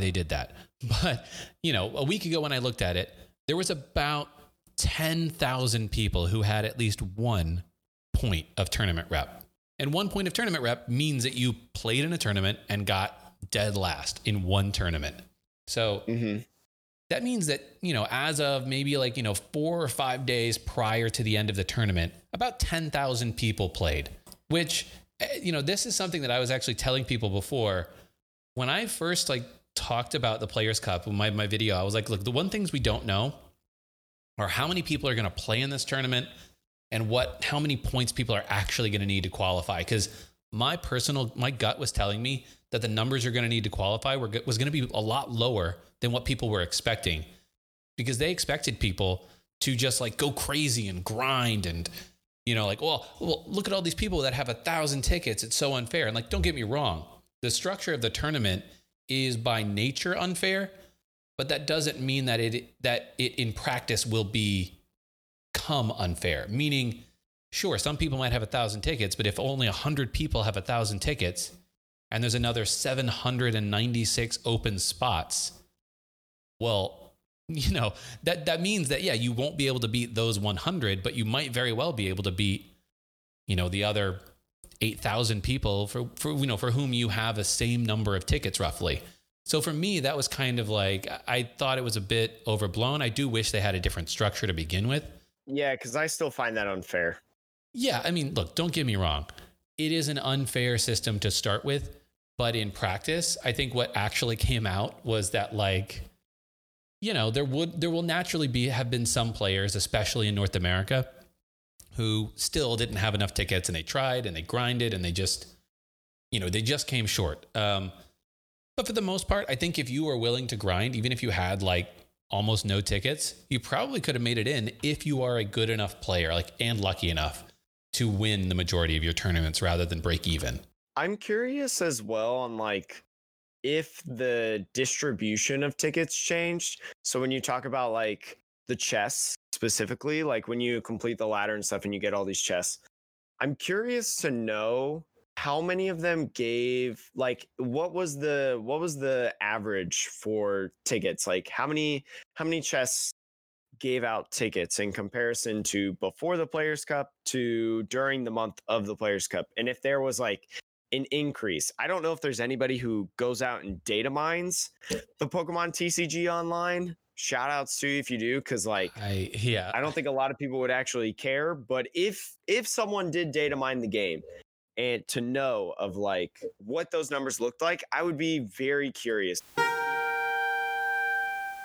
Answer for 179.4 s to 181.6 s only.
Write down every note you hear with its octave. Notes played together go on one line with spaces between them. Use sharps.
A#4 G5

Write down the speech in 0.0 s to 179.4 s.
they did that. But, you know, a week ago when I looked at it, there was about 10,000 people who had at least one point of tournament rep. And one point of tournament rep means that you played in a tournament and got dead last in one tournament. So hmm that means that, you know, as of maybe like, you know, four or five days prior to the end of the tournament, about 10,000 people played, which, eh, you know, this is something that I was actually telling people before. When I first like talked about the Players Cup in my, my video, I was like, look, the one things we don't know are how many people are going to play in this tournament and what, how many points people are actually going to need to qualify. Cause my personal, my gut was telling me that the numbers you're going to need to qualify were, was going to be a lot lower than what people were expecting because they expected people to just like go crazy and grind and you know like well, well look at all these people that have a thousand tickets it's so unfair and like don't get me wrong the structure of the tournament is by nature unfair but that doesn't mean that it that it in practice will be come unfair. Meaning sure some people might have a thousand tickets but if only a hundred people have a thousand tickets and there's another 796 open spots well you know that that means that yeah you won't be able to beat those 100 but you might very well be able to beat you know the other 8000 people for for you know for whom you have the same number of tickets roughly so for me that was kind of like i thought it was a bit overblown i do wish they had a different structure to begin with Yeah, because I still find that unfair. yeah, I mean, look, don't get me wrong. It is an unfair system to start with, but in practice, I think what actually came out was that like you know, there would there will naturally be have been some players, especially in North America, who still didn't have enough tickets and they tried and they grinded and they just you know, they just came short. Um but for the most part, I think if you were willing to grind, even if you had like almost no tickets, you probably could have made it in if you are a good enough player, like and lucky enough to win the majority of your tournaments rather than break even. I'm curious as well on like if the distribution of tickets changed. So when you talk about like the chests specifically, like when you complete the ladder and stuff and you get all these chests, I'm curious to know how many of them gave like what was the what was the average for tickets? Like how many how many chests gave out tickets in comparison to before the Players Cup to during the month of the Players Cup? And if there was like an increase. I don't know if there's anybody who goes out and data mines the Pokemon TCG online. Shout outs to you if you do, because like I yeah. I don't think a lot of people would actually care. But if if someone did data mine the game and to know of like what those numbers looked like, I would be very curious